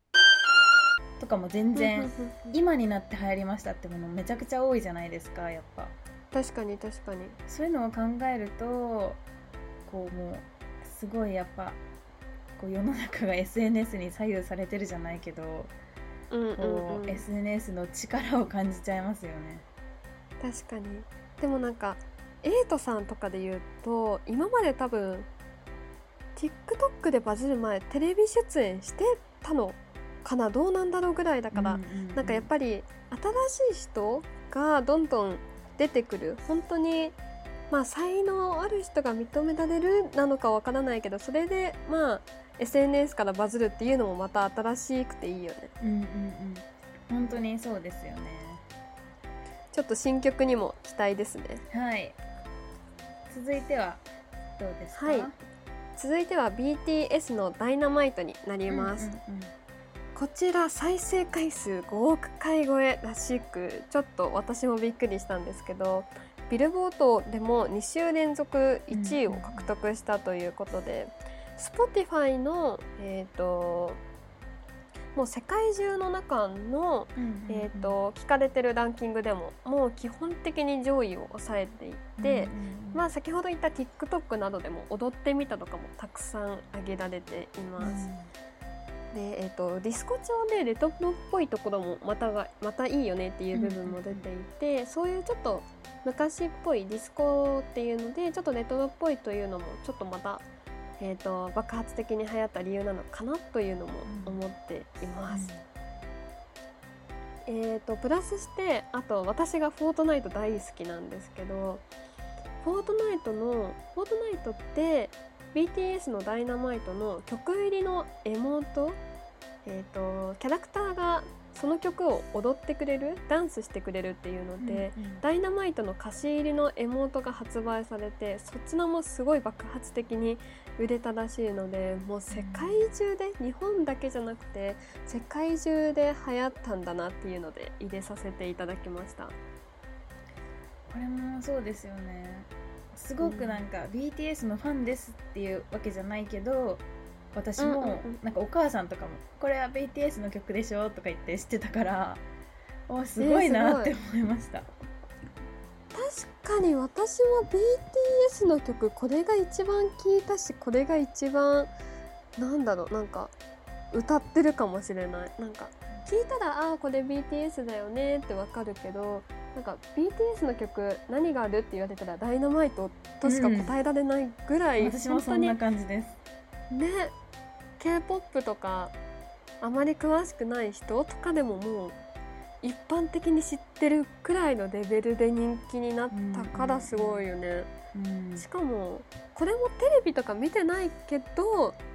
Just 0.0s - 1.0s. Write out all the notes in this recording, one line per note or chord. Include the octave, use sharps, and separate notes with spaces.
G6
F6